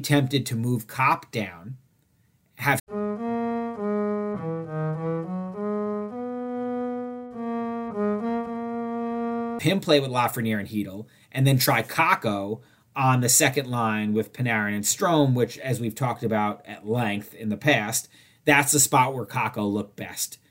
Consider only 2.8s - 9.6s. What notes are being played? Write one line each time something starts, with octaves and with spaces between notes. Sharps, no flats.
G#3
A#3
G#3
E3
D#3
E3
F#3
G#3
B3
A#3
G#3
A#3
A#3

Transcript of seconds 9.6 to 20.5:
him play with Lafreniere and Chytil, and then try Kakko on the second line with Panarin and Strome, which, as we've talked about at length in the past, that's the spot where Kakko looked best